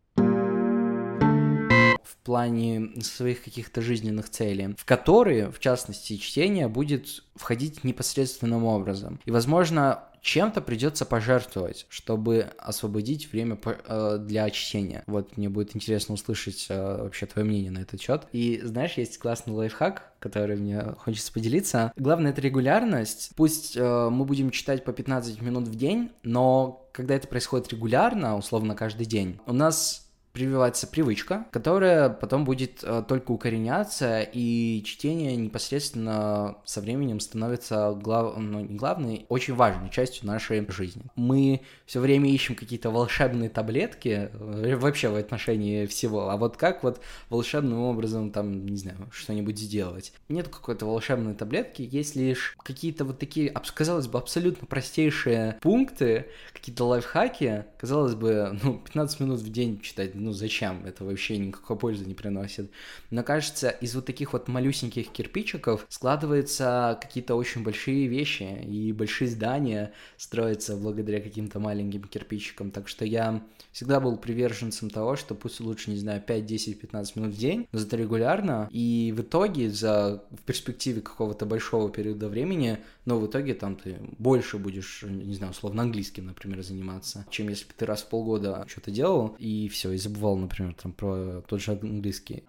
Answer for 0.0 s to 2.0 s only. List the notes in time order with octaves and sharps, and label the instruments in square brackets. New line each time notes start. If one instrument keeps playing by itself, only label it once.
[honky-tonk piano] A#2 [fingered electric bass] G3
[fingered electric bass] D3 [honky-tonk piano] A3
[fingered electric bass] A#2 [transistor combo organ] C5 B5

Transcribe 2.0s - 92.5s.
в плане своих каких-то жизненных целей, в которые, в частности, чтение будет входить непосредственным образом. И, возможно, чем-то придется пожертвовать, чтобы освободить время э, для чтения. Вот мне будет интересно услышать э, вообще твое мнение на этот счет. И знаешь, есть классный лайфхак, который мне хочется поделиться. Главное это регулярность. Пусть э, мы будем читать по 15 минут в день, но когда это происходит регулярно, условно каждый день, у нас прививается привычка, которая потом будет э, только укореняться, и чтение непосредственно со временем становится глав... ну, не главной, очень важной частью нашей жизни. Мы все время ищем какие-то волшебные таблетки э, вообще в отношении всего, а вот как вот волшебным образом там, не знаю, что-нибудь сделать? Нет какой-то волшебной таблетки, есть лишь какие-то вот такие, казалось бы, абсолютно простейшие пункты, какие-то лайфхаки, казалось бы, ну, 15 минут в день читать, ну, ну зачем, это вообще никакой пользы не приносит. Но кажется, из вот таких вот малюсеньких кирпичиков складываются какие-то очень большие вещи, и большие здания строятся благодаря каким-то маленьким кирпичикам, так что я всегда был приверженцем того, что пусть лучше, не знаю, 5, 10, 15 минут в день, но зато регулярно, и в итоге за в перспективе какого-то большого периода времени, но в итоге там ты больше будешь, не знаю, условно английским, например, заниматься, чем если бы ты раз в полгода что-то делал и все, и забывал, например, там про тот же английский.